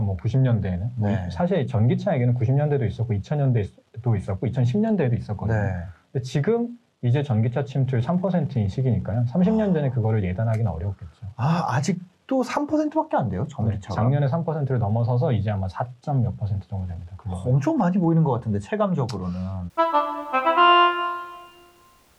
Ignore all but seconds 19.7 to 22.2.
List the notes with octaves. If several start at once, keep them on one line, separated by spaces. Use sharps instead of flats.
E4
D4
C4
E4
F4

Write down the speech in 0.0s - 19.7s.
뭐 90년대에는. 네. 사실 전기차에게는 90년대도 있었고 2000년대도 있었고 2010년대에도 있었거든요. 네. 근데 지금 이제 전기차 침투율 3%인 시기니까요. 30년 전에 그거를 예단하기는 어려웠겠죠. 아 아직 도 3%밖에 안 돼요 네, 전기차가. 작년에 3%를 넘어서서 이제 아마 4점 몇 퍼센트 정도 됩니다. 글로벌. 엄청 많이 보이는 것 같은데 체감적으로는.